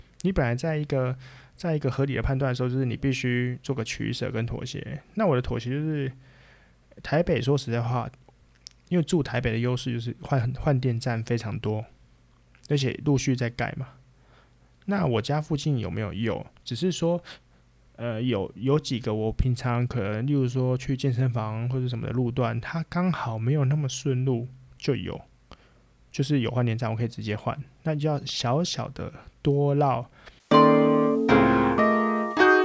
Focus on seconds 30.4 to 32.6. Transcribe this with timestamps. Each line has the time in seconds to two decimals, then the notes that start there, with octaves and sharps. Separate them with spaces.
30.51 D#3 A#3 C#4 A4 D5 C6
31.29 C#2 A2 C4 F4 G#4 A#4
31.78 A3 D#5 D6 A#6
32.37 D#4 F#4 G#4 D#5 G6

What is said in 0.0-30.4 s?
你本来在一个在一个合理的判断的时候，就是你必须做个取舍跟妥协。那我的妥协就是台北，说实在话，因为住台北的优势就是换换电站非常多。而且陆续在盖嘛，那我家附近有没有？有，只是说，呃，有有几个我平常可能，例如说去健身房或者什么的路段，它刚好没有那么顺路，就有，就是有换电站，我可以直接换，那就要小小的多绕